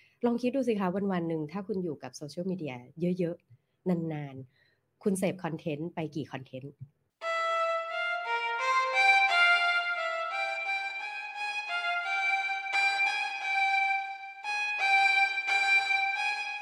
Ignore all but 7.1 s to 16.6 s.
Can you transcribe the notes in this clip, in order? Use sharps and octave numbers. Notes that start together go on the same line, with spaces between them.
E5
F5
A#4
C5
G5
F5
E5
G5
G5
G#5
G#5
F5
G5
G5
G#5
G5
G#5
G5
G5
G#5